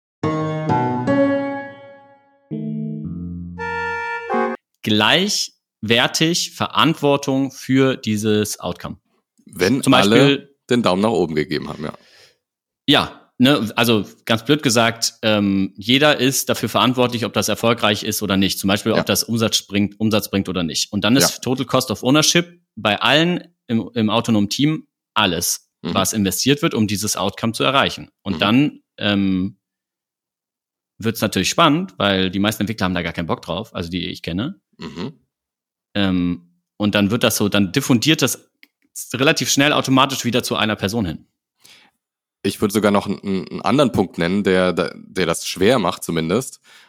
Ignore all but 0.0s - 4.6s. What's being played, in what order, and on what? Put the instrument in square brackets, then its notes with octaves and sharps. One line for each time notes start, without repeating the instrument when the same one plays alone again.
[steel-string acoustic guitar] D#3
B2
C#4
[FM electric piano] D#3 A3
F2
[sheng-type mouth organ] A#4 A5
[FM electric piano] A#3 G5 [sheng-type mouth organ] F#4 G#4 C5